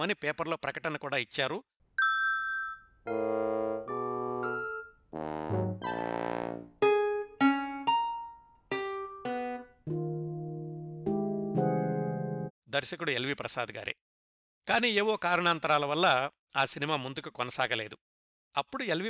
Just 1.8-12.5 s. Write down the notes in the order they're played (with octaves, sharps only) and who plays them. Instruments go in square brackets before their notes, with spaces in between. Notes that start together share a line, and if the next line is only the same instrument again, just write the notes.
[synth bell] E6 G6
[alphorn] A2 [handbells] A#4 F5
[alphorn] B2 [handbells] G#4 D6
[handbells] A4 E6 F6
[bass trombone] D#2
[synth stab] G#2 F#3
[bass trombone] A#1 [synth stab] A5 B5 G6
[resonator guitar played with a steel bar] G#4
C#4
A#5
G4
B3
[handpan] D#3 F4
G#3 E4 G4
C#3 E3 G3 G#4 C5 F#5